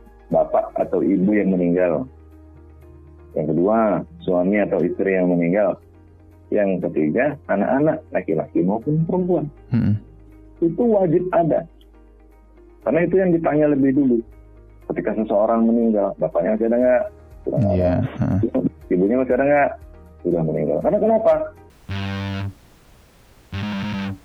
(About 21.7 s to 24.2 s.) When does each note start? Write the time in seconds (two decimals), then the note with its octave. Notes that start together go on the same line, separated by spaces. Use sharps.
21.90 G2
23.53 G2
23.63 G#2
23.73 G2
23.83 G#2
23.93 G2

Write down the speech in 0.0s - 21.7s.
bapak atau ibu yang meninggal. Yang kedua, suami atau istri yang meninggal. Yang ketiga, anak-anak, laki-laki maupun perempuan. Mm-mm. Itu wajib ada. Karena itu yang ditanya lebih dulu. Ketika seseorang meninggal, bapaknya masih ada nggak? Iya. heeh. Ibunya masih ada nggak? Sudah meninggal. Karena kenapa?